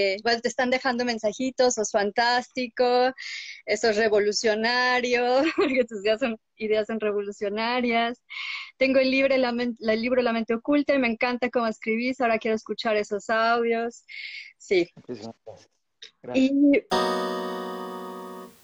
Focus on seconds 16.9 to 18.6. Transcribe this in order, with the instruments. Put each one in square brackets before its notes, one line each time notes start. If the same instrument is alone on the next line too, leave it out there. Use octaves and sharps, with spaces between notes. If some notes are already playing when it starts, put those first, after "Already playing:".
[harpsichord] F#3 A#3 B3 D#4 F#4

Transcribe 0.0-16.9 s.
bueno, te están dejando mensajitos, sos fantástico, eso es revolucionario, porque tus ideas son, ideas son revolucionarias. Tengo el, libro la, el libro La mente oculta y me encanta cómo escribís, ahora quiero escuchar esos audios. Sí. Y